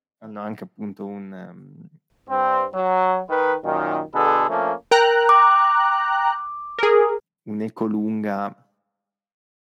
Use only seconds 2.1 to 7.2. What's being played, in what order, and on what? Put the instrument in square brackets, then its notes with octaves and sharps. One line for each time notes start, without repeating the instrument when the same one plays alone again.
[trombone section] G2 C4
F#3
D#3 B4
F#2 A#2 D#3
B2 D3 G#4 A4 B4
F3 A3 A#3 C#4 D4
[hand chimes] A#4 [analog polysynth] G5 A#5 F#6
[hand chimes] D6
[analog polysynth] G#4 A#4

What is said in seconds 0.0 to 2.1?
hanno anche appunto un, um,